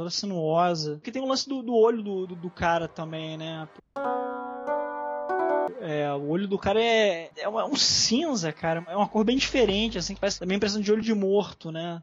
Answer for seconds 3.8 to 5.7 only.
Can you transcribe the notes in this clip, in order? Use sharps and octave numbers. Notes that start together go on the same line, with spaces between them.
C#4
B3
D4
F#4
E4
D4